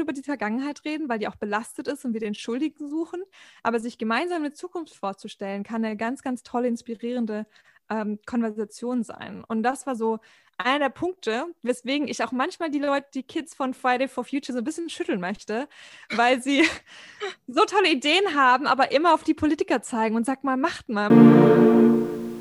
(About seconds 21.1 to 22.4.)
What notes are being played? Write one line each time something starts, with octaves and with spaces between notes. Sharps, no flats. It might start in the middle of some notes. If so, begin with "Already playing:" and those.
Already playing: D3 F3 A#3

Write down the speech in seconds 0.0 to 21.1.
über die Vergangenheit reden, weil die auch belastet ist und wir den Schuldigen suchen, aber sich gemeinsam eine Zukunft vorzustellen, kann eine ganz, ganz tolle, inspirierende ähm, Konversation sein. Und das war so einer der Punkte, weswegen ich auch manchmal die Leute, die Kids von Friday for Future so ein bisschen schütteln möchte, weil sie so tolle Ideen haben, aber immer auf die Politiker zeigen und sagt mal, macht mal,